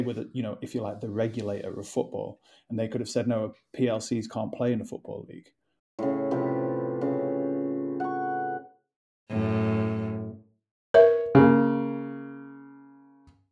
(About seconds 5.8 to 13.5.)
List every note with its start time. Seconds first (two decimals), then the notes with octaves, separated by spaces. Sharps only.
5.99 A2 C#3
6.31 C3 F3 G4 B4
7.01 C#3
8.00 F#5 C#6
9.29 F#2 A2
10.94 A#4 B4 C#5 E5
11.35 C#3 A#3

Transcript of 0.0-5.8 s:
were the you know if you like the regulator of football, and they could have said no, PLCs can't play in a football league.